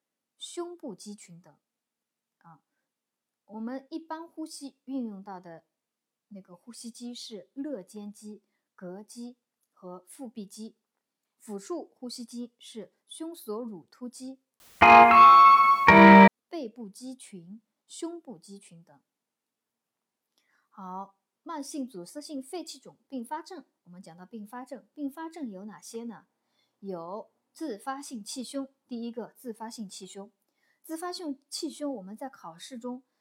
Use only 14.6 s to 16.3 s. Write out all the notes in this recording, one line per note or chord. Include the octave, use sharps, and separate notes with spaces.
A#3 F4 G#4
C#6 E6
G3 E4 A#4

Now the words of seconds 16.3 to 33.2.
背部肌群、胸部肌群等。好，慢性阻塞性肺气肿并发症，我们讲到并发症，并发症有哪些呢？有自发性气胸。第一个，自发性气胸。自发性气胸，我们在考试中